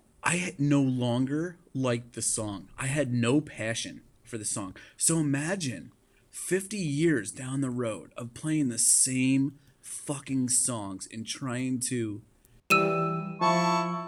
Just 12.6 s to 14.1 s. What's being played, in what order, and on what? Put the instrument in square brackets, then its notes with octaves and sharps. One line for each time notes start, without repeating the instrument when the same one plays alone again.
[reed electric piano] E3 G3 [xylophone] E6 D#7 E7
[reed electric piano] F3 [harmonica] E4 A5 C#6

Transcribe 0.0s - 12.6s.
I had no longer liked the song. I had no passion for the song. So imagine 50 years down the road of playing the same fucking songs and trying to